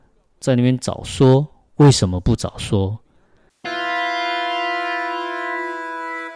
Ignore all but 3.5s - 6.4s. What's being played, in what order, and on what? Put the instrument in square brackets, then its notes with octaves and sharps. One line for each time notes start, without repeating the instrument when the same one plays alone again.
[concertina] E4 B4 [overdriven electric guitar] F4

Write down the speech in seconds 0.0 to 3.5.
在那边早说，为什么不早说？